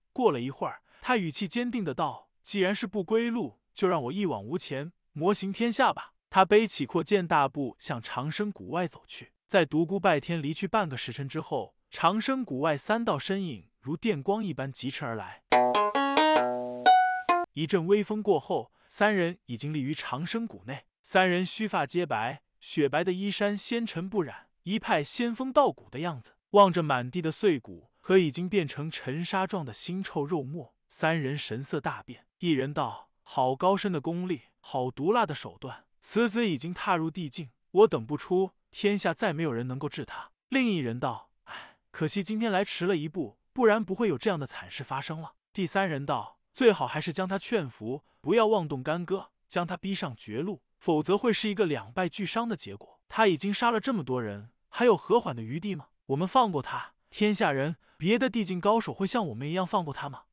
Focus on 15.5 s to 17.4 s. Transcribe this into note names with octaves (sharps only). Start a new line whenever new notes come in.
B2
G#3
C#4
D#4
B2
F#5
F4